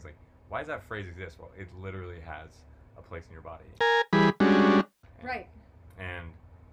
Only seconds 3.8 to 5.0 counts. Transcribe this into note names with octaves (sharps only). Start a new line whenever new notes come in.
A#4 G#5
E3 G3 G#4 B5
G3 G#3 C#4 D4 F#4